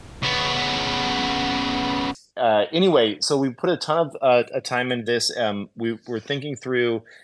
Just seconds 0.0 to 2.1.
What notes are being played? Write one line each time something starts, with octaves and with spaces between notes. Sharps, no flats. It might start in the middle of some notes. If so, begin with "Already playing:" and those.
C#3 B3